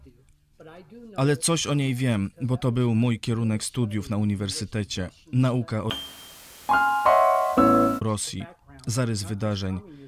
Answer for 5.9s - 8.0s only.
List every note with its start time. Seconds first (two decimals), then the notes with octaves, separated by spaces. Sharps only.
5.91 G7
6.69 G#5 C6 F6
7.05 C#5 D#5 E5 F#5 C6 C#6
7.57 A1 B3 E4 C#5 E6